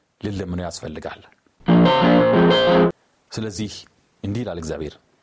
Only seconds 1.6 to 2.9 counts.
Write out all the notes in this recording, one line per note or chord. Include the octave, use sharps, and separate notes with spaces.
F3 A#3 D4
C#3 C5
F3 A#3 D4
A#2
F3 G#3 C4
A#2 C5
F3 G#3 C4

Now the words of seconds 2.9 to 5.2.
ስለዚህ እንዲህ ይላል እግዚአብሔር